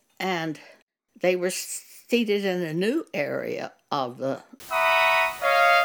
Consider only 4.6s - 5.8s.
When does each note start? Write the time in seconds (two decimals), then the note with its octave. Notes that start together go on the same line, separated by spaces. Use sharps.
4.72 E5 F#5 A#5 B5 C#6 D#6
5.42 C#5 D#5 F5